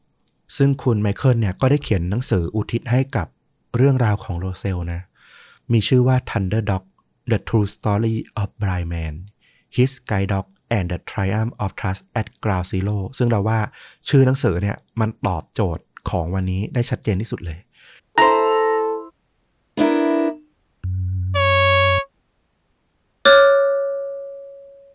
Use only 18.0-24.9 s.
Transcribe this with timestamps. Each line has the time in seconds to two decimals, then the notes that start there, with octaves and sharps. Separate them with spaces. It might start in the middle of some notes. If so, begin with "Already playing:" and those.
18.18 E4 A4 C5 A#5
19.77 B3 D4 E4 A#4
20.84 F#2
21.36 C#5
23.25 C#5 D6 F6 F#6 A6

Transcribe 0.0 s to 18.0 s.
ซึ่งคุณไมเคิลเนี่ยก็ได้เขียนหนังสืออุทิศให้กับเรื่องราวของโรเซลนะ มีชื่อว่า Thunder Dog The True Story of Blind Man His Guide Dog and the Triumph of Trust at Ground Zero ซึ่งเราว่า ชื่อหนังสือเนี่ยมันตอบโจทย์ของวันนี้ได้ชัดเจนที่สุดเลย